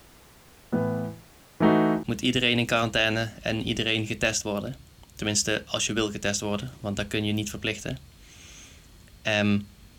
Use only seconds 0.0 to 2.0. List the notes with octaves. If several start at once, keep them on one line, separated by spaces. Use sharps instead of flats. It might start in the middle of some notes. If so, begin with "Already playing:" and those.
A2 E3 B3
E3 A3 D#4 F#4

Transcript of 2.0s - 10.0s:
moet iedereen in quarantaine en iedereen getest worden. Tenminste, als je wil getest worden, want dat kun je niet verplichten. Ehm,